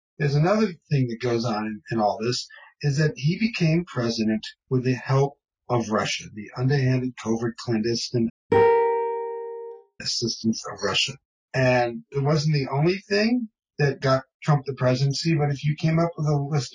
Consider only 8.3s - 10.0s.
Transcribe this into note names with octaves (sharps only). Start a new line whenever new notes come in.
G4 A#4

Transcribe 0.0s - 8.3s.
there's another thing that goes on in, in all this is that he became president with the help of Russia, the underhanded, covert, clandestine